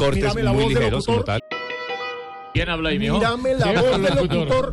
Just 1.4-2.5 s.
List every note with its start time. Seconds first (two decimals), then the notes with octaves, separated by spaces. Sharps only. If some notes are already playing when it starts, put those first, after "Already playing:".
Already playing: D#5
1.52 B4 E6
1.71 B4
1.89 B4 G5
2.00 D#6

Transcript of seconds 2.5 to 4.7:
¿Quién habla ahí, mijo? Mírame la voz el del locutor.